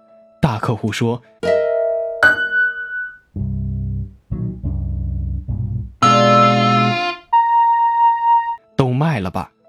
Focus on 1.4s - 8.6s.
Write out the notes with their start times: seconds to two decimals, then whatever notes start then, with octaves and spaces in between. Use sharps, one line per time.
1.43 A#4 D#5 E5
2.23 F#6
3.36 C2 G2
4.31 B1 A#2 D#3 F#3
4.63 C2 F#2 C4 D4
5.48 B1 G2 A#2
6.03 B2 D3 G#3 C4 F4 E6
7.33 A#5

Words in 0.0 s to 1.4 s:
大客户说